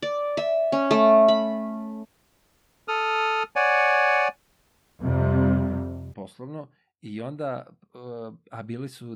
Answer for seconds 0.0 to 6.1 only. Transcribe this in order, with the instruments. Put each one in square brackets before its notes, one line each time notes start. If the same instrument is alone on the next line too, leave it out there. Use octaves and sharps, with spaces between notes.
[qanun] D5
E5
C#4
A3
B5
[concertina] A4 D#6 F6
C#5 D5 F#5 G#5
[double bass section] F2 C3 G3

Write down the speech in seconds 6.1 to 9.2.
poslovno i onda, uh, a bili su